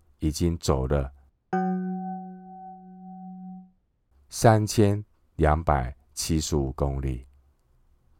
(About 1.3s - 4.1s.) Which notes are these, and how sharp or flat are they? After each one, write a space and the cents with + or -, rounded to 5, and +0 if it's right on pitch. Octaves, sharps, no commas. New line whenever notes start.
F#3 -10 F#5 +35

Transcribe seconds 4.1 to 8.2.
三千两百七十五公里。